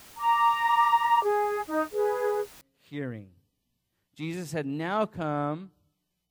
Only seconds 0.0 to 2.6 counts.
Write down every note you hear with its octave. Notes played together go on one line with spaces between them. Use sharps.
A#5 D6
G#4
D#4
G#4 B4